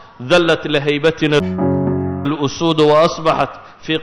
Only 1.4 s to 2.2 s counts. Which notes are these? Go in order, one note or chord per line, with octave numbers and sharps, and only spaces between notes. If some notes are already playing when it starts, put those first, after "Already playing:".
Already playing: F#2
C#3 F#3 C#4
F#2